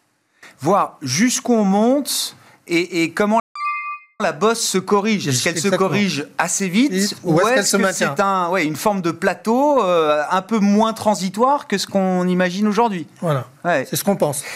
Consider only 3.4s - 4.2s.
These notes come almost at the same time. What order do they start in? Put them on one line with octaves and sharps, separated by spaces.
D6 C7 D#7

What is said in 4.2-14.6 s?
la bosse se corrige. Est-ce qu'elle se corrige assez vite ou, est-ce que c'est un, ouais, une forme de plateau euh, un peu moins transitoire que ce qu'on imagine aujourd'hui? Voilà, c'est ce qu'on pense.